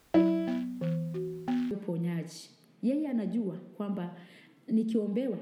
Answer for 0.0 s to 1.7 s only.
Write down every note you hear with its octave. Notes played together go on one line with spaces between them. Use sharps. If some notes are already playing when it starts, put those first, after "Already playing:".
F#3 E4
B3
E3
F#4
B3